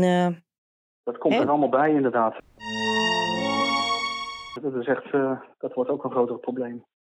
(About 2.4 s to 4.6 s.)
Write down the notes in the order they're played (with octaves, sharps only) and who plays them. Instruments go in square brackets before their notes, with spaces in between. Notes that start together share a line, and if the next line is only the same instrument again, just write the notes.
[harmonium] A2 [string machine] A#5
[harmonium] A3
F3
A2
[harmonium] C#4 [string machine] C#6
[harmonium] A#3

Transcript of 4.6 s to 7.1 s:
Dat, is echt, eh, dat wordt ook een groter probleem.